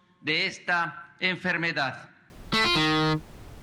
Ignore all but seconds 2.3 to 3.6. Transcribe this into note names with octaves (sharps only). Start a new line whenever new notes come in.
A3
F4
D#3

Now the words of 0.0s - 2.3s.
de esta enfermedad.